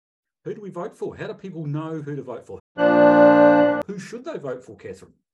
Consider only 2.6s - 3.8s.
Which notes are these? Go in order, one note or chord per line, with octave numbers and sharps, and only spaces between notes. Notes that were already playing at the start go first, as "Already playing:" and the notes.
A#2 F3 D4 F#6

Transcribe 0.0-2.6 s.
Who do we vote for? How do people know who to vote for?